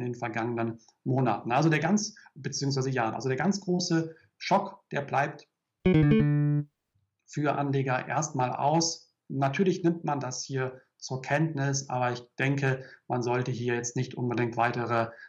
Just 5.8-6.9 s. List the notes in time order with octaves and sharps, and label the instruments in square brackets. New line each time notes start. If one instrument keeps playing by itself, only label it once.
[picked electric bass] F#3
D#3
D3
A3
D3